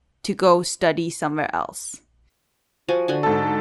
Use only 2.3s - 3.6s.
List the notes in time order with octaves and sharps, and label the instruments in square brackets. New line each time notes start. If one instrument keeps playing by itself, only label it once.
[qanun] F3 F#4 G#5
D3 F#4 G#5
[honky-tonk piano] G#2 A4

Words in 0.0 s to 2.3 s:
to go study somewhere else.